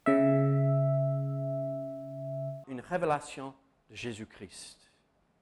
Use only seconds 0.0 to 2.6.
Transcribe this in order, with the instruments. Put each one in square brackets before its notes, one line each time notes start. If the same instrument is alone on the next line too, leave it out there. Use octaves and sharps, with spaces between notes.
[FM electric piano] C#3 E5